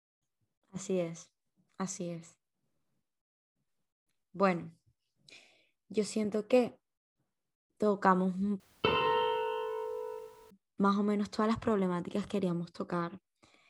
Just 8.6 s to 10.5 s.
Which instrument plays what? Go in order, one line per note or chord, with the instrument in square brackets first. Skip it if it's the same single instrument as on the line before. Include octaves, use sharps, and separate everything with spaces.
[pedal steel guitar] A4 B4 A#5 C6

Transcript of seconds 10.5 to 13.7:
más o menos todas las problemáticas que queríamos tocar.